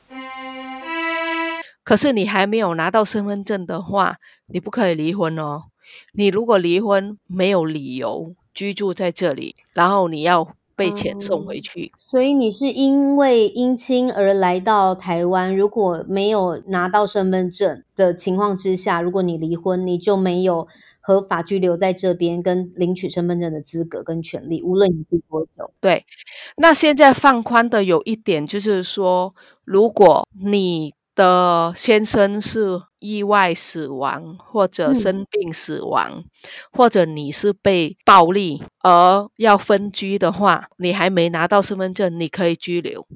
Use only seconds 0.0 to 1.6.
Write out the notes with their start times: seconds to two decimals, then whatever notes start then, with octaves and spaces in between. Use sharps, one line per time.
0.13 C4
0.84 E4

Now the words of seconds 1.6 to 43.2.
可是你还没有拿到身份证的话，你不可以离婚哦。你如果离婚没有理由居住在这里，然后你要被遣送回去。嗯，所以你是因为姻亲而来到台湾，如果没有拿到身份证的情况之下，如果你离婚，你就没有合法居留在这边跟领取身份证的资格跟权利，无论你住多久。对，那现在放宽的有一点就是说，如果你的先生是意外死亡，或者生病死亡，嗯、或者你是被暴力而要分居的话，你还没拿到身份证，你可以拘留。